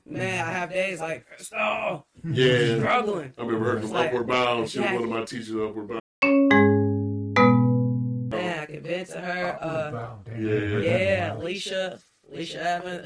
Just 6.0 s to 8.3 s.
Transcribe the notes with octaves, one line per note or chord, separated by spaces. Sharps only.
C#4 C#5
G#2 G#3 G#4
B2 G#3 B3 B4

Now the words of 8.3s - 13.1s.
Man, I can vent to her. Uh, Bound, damn. yeah. yeah, Alicia, Alicia Evans.